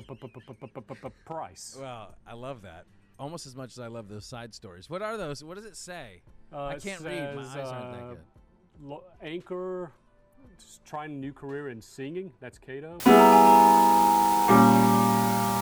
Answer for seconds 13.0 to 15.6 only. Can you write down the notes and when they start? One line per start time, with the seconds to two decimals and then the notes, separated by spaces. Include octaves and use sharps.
13.06 G3 B3 E4 G#4 B5
13.19 A#5
13.32 G#5
13.46 A#5
14.48 A#2 G3 C#4